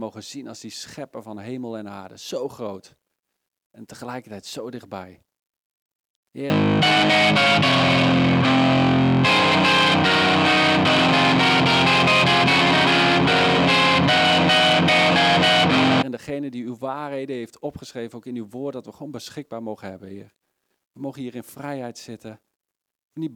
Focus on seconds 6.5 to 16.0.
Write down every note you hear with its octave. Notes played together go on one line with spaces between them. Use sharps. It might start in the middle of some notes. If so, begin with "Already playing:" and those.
Already playing: G#2 D#3
G#2 D#3 F#5
D#5 F#5
C#5 F5
F2 C3 C#5
F2 C3
F#2 D#3 G#4 C5
G#4 C5
F#2 D#3 F#4 A#4
D#4 F#4
F2 C3 D#3 D#4 F#4
F4 G#4
F#4 A#4
F2 C3 A#4
G#4 C5
C5 D#5
F4 G#4
F2 C#3 F#4
F4
D#4 F#4
F4 G#4
F2 C#3 F#4 A#4
G#4 C5
F2 D#3 D#5 F#5
D#5 F#5
F2 D#3 D#5 F#5
F5 G#5
D#5 F#5
F2 C3 D#3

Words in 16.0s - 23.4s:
en degene die uw waarheden heeft opgeschreven, ook in uw woord, dat we gewoon beschikbaar mogen hebben, Heer. We mogen hier in vrijheid zitten. Niet